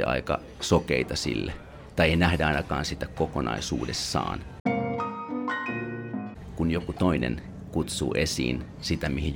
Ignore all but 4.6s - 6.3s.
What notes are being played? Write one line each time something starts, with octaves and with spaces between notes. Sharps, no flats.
F1 G#2 A#3 F5 C#7
A#5 D#6
B3 D4
C6 F#6 A#6
D2 A#2 D#7
G#2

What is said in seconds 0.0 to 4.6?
aika sokeita sille, tai ei nähdä ainakaan sitä kokonaisuudessaan,